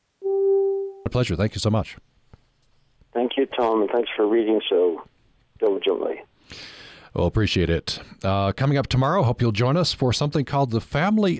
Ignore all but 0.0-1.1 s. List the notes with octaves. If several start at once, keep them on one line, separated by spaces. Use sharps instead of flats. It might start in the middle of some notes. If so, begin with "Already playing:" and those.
G4